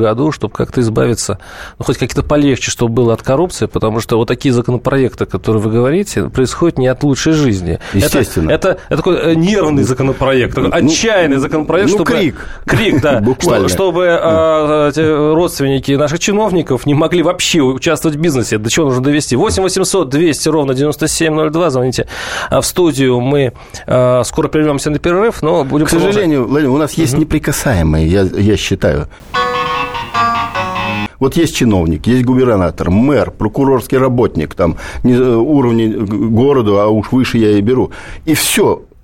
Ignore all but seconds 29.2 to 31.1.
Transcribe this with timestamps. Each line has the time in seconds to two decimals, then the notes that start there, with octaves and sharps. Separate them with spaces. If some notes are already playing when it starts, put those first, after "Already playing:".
29.35 F#3 B3
29.55 D#3
29.66 D#3
29.74 C#3
29.94 A#2
30.14 G#2 A#3
30.35 F#2
30.55 G#2 F#3
30.75 G#2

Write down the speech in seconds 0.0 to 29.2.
году, чтобы как-то избавиться, ну, хоть как-то полегче, чтобы было от коррупции, потому что вот такие законопроекты, которые вы говорите, происходят не от лучшей жизни. Естественно. Это, это, это такой э, нервный законопроект, такой ну, отчаянный законопроект, ну, чтобы... крик. Крик, да. Буквально. Чтобы э, родственники наших чиновников не могли вообще участвовать в бизнесе. До чего нужно довести? 8 800 200 ровно 9702. Звоните а, в студию. Мы э, скоро прервемся на перерыв, но будем К сожалению, Владимир, у нас есть угу. неприкасаемые, я, я считаю.